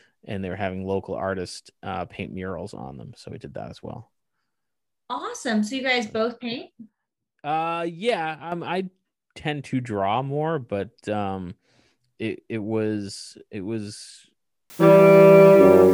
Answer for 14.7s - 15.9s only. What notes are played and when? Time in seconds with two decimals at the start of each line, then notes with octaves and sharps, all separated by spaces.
14.80 E3 G3
15.59 F#2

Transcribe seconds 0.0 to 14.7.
and they were having local artists uh, paint murals on them. So we did that as well. Awesome. So you guys both paint? Uh, yeah, um, I tend to draw more, but um, it it was it was